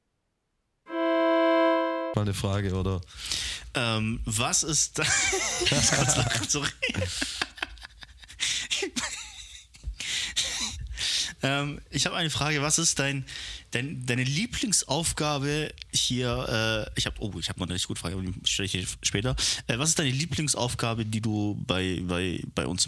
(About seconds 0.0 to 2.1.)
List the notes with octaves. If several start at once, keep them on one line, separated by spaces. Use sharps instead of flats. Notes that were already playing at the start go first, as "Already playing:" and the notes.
E4 C5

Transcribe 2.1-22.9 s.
mal eine Frage oder? Ähm, was ist da? Ich muss kurz lachen, sorry. Ähm, ich habe eine Frage. Was ist dein, dein deine Lieblingsaufgabe hier? Äh, ich habe, oh, ich habe noch eine richtig gute Frage, aber die stelle ich später. Äh, was ist deine Lieblingsaufgabe, die du bei, bei, bei uns